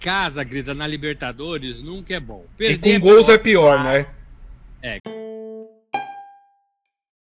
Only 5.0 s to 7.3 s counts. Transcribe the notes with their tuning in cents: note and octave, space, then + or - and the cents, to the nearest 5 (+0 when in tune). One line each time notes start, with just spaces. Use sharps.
A3 +5
G5 +35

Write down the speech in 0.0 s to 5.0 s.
casa, Grita, na Libertadores nunca é bom. Perder e com é gols pior, é pior, né? É,